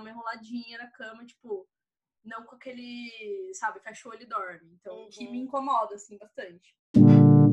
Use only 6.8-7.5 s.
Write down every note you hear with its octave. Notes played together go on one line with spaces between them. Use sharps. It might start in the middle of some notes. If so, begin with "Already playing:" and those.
A#2 D3 G3 A#3 D4